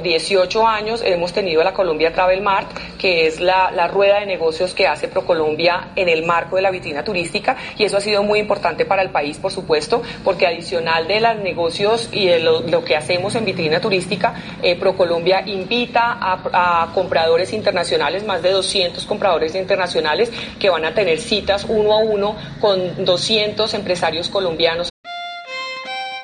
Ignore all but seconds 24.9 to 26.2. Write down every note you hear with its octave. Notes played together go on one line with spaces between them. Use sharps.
F5
C5 C6
G5